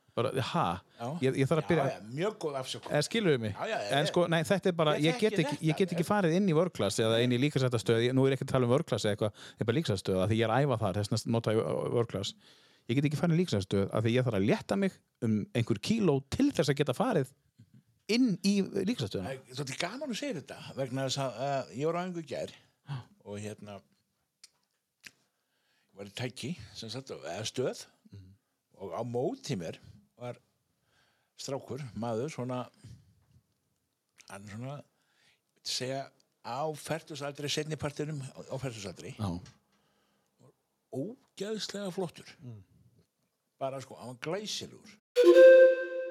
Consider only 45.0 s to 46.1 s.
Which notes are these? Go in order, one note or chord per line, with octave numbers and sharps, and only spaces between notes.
B4
F4
C5